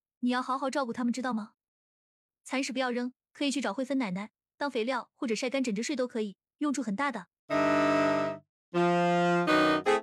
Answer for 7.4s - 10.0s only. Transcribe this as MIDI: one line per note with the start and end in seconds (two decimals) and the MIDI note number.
7.51 8.32 43
7.51 8.32 50
7.51 8.32 63
7.51 8.32 76
8.75 9.42 53
9.47 9.76 42
9.47 9.76 51
9.47 9.76 54
9.47 9.76 62
9.47 9.76 63
9.47 9.76 71
9.87 9.96 57
9.87 9.96 60
9.87 9.96 64
9.87 9.96 68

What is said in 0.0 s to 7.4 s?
你要好好照顾它们，知道吗？蚕食不要扔，可以去找慧芬奶奶当肥料，或者晒干枕着睡都可以，用处很大的。